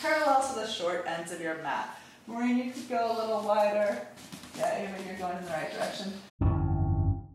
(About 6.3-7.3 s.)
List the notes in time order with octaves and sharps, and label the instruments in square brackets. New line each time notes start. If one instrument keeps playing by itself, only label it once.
[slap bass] G1 F2 E3 C#4